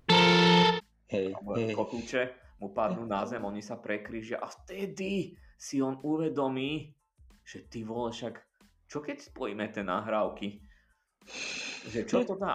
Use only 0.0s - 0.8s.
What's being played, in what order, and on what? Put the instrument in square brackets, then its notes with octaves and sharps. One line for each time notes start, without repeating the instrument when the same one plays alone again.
[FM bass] F3 [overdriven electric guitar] A4 A#4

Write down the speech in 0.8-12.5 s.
hej, hej. kotúče, mu padnú na zem, oni sa prekrížia a vtedy si on uvedomí, že ty vole, však čo keď spojíme tie nahrávky? Že čo to dá?